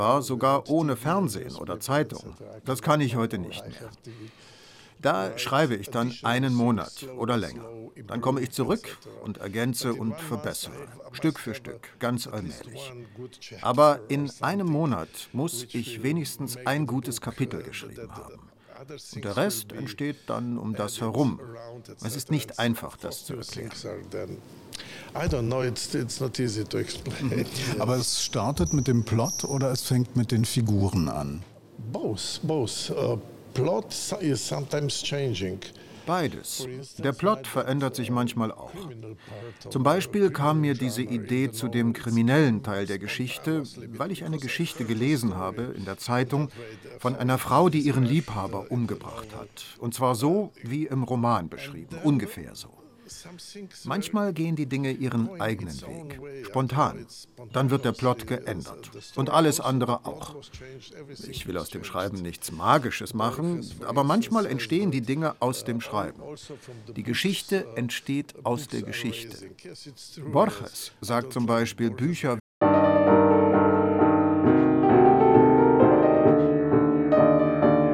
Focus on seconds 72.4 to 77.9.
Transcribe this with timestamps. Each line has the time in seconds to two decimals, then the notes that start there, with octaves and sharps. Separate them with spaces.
72.61 G2 D#3 D5
72.74 D#5
72.84 D5
72.95 D5
73.07 G2 D#3 A#4
73.31 A4
73.52 G2 D#3 A#4
73.64 A4
73.76 A4
73.99 G2 D#3
74.44 D2 C3 D#3
74.83 G4
74.89 D2 C3 D#3 F#4
75.05 G4
75.20 A4
75.34 D2 C3 D#3 A4
75.58 A#4
75.80 D2 C3 D#3 C5
75.91 D5
76.03 D#5
76.15 D#5
76.25 D#2 D3
76.72 D#2 D3
77.12 D#5
77.17 D#2 D3 D5
77.39 D5
77.62 D#2 D3 D5